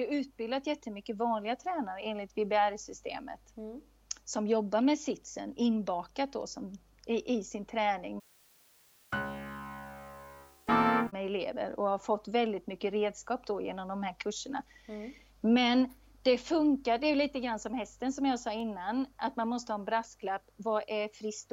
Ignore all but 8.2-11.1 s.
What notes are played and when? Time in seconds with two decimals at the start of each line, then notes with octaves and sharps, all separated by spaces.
9.12 C#2 F#6
10.69 B2 E3 A#3 C4 A4 A#4 D5 D6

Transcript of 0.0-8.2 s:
ju utbildat jättemycket vanliga tränare enligt VBR-systemet. Mm som jobbar med sitsen inbakat då som, i, i, sin träning